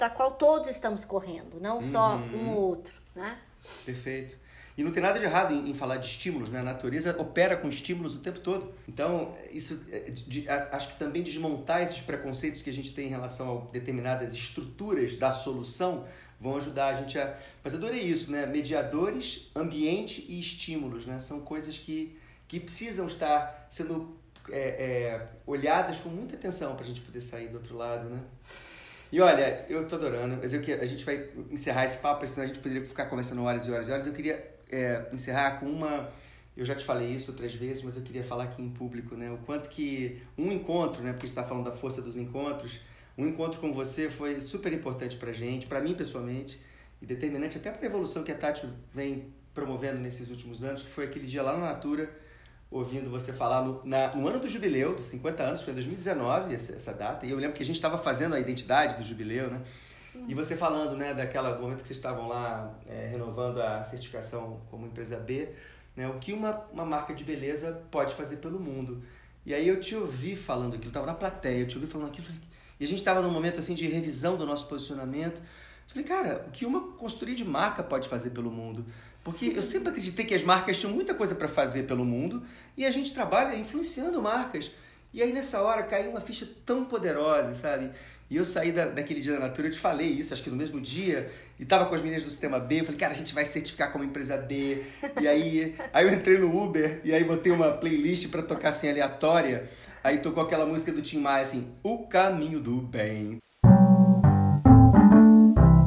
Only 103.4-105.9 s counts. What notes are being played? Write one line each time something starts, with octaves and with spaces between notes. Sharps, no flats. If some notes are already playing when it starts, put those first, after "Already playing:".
B2 F#3 G3
G2 D3
F#1 D#2 A2 C4
G3 G#3 B3 D4
G#3 A3 D4
C2 C3 E3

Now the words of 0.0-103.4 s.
da qual todos estamos correndo, não só uhum. um ou outro. Né? Perfeito. E não tem nada de errado em, em, falar de estímulos, né? A natureza opera com estímulos o tempo todo. Então, isso é, de, de, acho que também desmontar esses preconceitos que a gente tem em relação a determinadas estruturas da solução vão ajudar a gente a. Mas adorei isso, né? Mediadores, ambiente e estímulos, né? São coisas que, que precisam estar sendo é, é, olhadas com muita atenção para a gente poder sair do outro lado, né? E olha, eu tô adorando, mas eu que a gente vai encerrar esse papo, senão a gente poderia ficar conversando horas e horas e horas. Eu queria é, encerrar com uma. Eu já te falei isso outras vezes, mas eu queria falar aqui em público, né? O quanto que um encontro, né? Porque está falando da força dos encontros, um encontro com você foi super importante pra gente, para mim pessoalmente, e determinante até para a evolução que a Tati vem promovendo nesses últimos anos, que foi aquele dia lá na Natura, ouvindo você falar no, na, no ano do jubileu, dos 50 anos, foi em 2019 essa, essa data, e eu lembro que a gente estava fazendo a identidade do jubileu, né? E você falando, né, daquela momento que vocês estavam lá é, renovando a certificação como empresa B, né, o que uma, uma marca de beleza pode fazer pelo mundo. E aí eu te ouvi falando aquilo, eu estava na plateia, eu te ouvi falando aquilo, e a gente estava num momento assim de revisão do nosso posicionamento, Falei, cara, o que uma consultoria de marca pode fazer pelo mundo? Porque eu sempre acreditei que as marcas tinham muita coisa para fazer pelo mundo e a gente trabalha influenciando marcas. E aí nessa hora caiu uma ficha tão poderosa, sabe? E eu saí da, daquele dia da Natura, eu te falei isso, acho que no mesmo dia, e tava com as meninas do sistema B, eu falei, cara, a gente vai certificar como empresa B. E aí, aí eu entrei no Uber, e aí botei uma playlist para tocar assim, aleatória. Aí tocou aquela música do Tim Maia, assim, O Caminho do Bem.